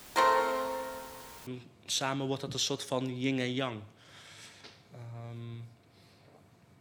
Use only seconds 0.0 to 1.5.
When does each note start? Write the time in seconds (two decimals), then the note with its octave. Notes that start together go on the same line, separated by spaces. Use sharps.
0.16 A3 C4 A#4